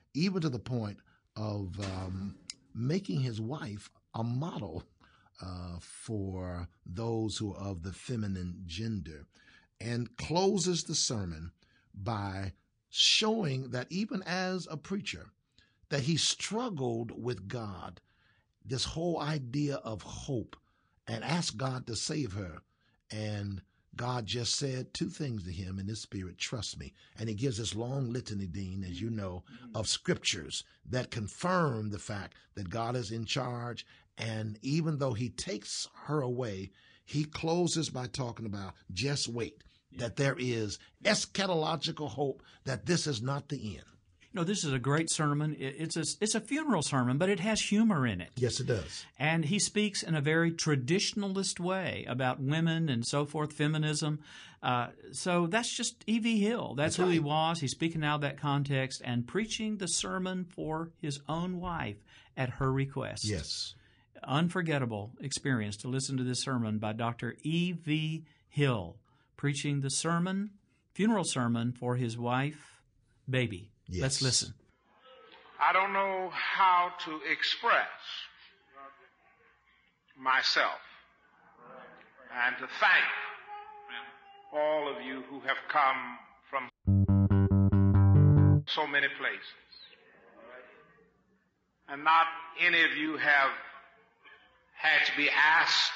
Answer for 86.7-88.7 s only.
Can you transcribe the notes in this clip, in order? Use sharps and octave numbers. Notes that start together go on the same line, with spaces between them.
G2
G2
G2
G2
G2
G2
D3
G2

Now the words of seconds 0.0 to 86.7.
even to the point of um, making his wife a model uh, for those who are of the feminine gender, and closes the sermon by showing that even as a preacher, that he struggled with God, this whole idea of hope, and asked God to save her, and God just said two things to him in his spirit, trust me. And he gives this long litany, Dean, as you know, mm-hmm. of scriptures that confirm the fact that God is in charge. And even though he takes her away, he closes by talking about just wait, that there is eschatological hope that this is not the end. You know, this is a great sermon. It's a, it's a funeral sermon, but it has humor in it. Yes, it does. And he speaks in a very traditionalist way about women and so forth, feminism. Uh, so that's just E.V. Hill. That's, that's who right. he was. He's speaking out of that context and preaching the sermon for his own wife at her request. Yes. Unforgettable experience to listen to this sermon by Dr. E.V. Hill, preaching the sermon, funeral sermon for his wife, baby. Yes. Let's listen. I don't know how to express myself and to thank all of you who have come from